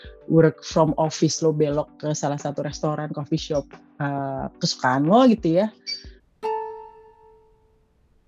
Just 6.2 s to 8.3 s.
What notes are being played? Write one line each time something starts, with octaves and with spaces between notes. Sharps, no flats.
A4 A5 A#5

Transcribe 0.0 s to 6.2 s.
work from office lo belok ke salah satu restoran coffee shop uh, kesukaan lo gitu ya